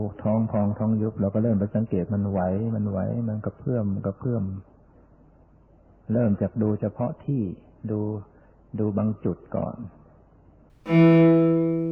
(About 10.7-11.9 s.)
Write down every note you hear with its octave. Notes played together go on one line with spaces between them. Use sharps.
E3